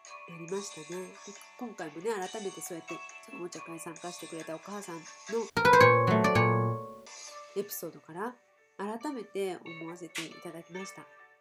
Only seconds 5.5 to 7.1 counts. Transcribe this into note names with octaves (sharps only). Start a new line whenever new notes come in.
A#4
B4
C5
A#2 C#5
F#3 A3
D5
A#2 C#5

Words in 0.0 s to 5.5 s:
りましたね。で今回もね改めてそうやってそのお茶会参加してくれたお母さんの